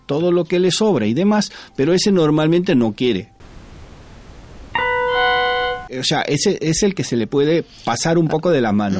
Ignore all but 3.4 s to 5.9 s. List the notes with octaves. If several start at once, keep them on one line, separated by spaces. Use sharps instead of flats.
B4 A#5
F#5 C6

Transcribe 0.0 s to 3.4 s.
todo lo que le sobra y demás, pero ese normalmente no quiere.